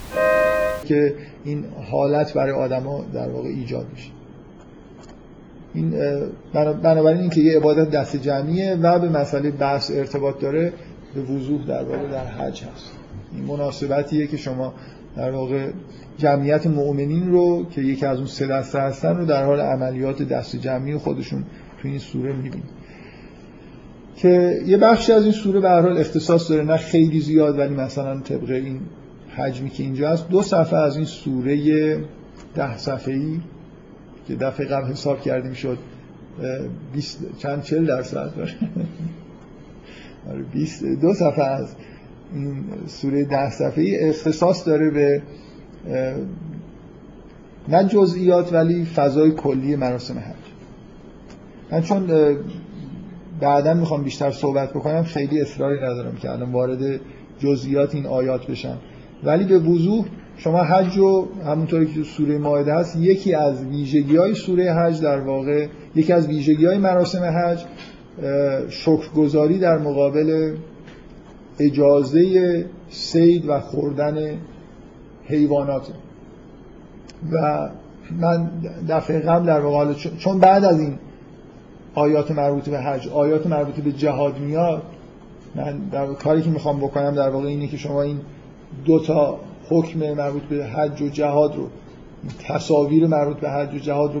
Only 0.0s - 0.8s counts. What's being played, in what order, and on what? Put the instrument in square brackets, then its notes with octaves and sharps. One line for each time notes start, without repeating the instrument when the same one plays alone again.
[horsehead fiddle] C5 D#5